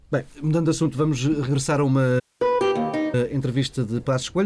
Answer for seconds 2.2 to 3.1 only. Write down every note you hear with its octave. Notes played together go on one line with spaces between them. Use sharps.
B4
G4
D#2
D#4